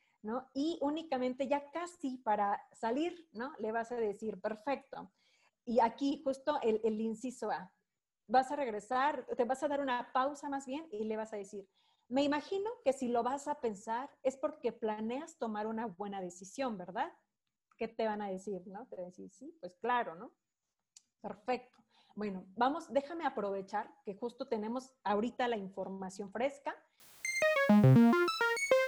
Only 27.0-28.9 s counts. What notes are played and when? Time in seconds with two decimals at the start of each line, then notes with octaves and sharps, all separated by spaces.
27.25 C7
27.42 D#5
27.56 C#5
27.69 G#3
27.83 C3
27.96 A#3
28.13 F4
28.28 E6
28.41 A#4
28.57 C#7
28.71 C5